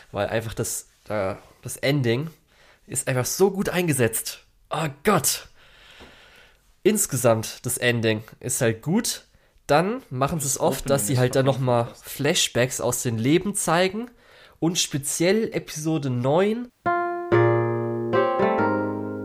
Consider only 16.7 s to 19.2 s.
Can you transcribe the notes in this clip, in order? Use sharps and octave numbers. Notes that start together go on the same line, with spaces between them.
F4
A#2 G#4 D5
C4 G4 C#5
G3 A3
G#2 A#4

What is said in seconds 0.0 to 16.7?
weil einfach das, äh, das Ending ist einfach so gut eingesetzt. Oh Gott! Insgesamt das Ending ist halt gut. Dann machen sie es oft, dass sie halt dann nochmal Flashbacks aus den Leben zeigen. Und speziell Episode 9